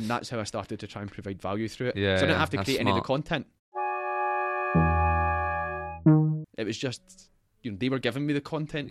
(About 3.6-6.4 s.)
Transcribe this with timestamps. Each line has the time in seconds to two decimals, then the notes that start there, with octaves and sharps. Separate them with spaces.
3.75 F#4 D5 G#5
4.75 E2
6.06 D#3